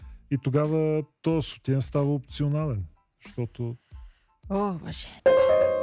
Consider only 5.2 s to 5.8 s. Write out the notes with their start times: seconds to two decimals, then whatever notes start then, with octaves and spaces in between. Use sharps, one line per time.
5.26 C5
5.37 C#5
5.49 D#5
5.61 C#5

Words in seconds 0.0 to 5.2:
и тогава този сутиен става опционален. Защото О, боже.